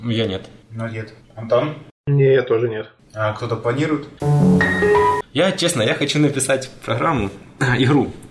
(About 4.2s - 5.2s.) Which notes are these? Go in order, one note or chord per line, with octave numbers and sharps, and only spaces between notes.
D3
F#2
A#6
G#4
B5